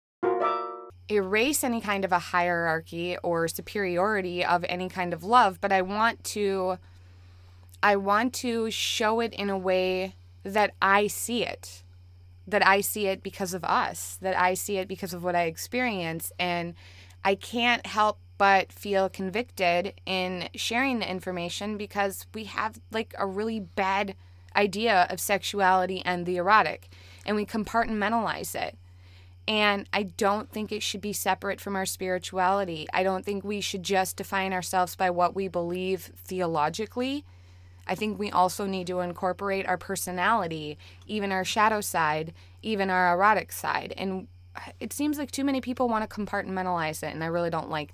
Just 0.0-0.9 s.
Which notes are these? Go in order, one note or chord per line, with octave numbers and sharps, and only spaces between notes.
F4 F#4 A#4
D5 E5 A#5 D6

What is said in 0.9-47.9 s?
erase any kind of a hierarchy or superiority of any kind of love, but I want to I want to show it in a way that I see it. That I see it because of us, that I see it because of what I experience and I can't help but feel convicted in sharing the information because we have like a really bad idea of sexuality and the erotic and we compartmentalize it. And I don't think it should be separate from our spirituality. I don't think we should just define ourselves by what we believe theologically. I think we also need to incorporate our personality, even our shadow side, even our erotic side. And it seems like too many people want to compartmentalize it, and I really don't like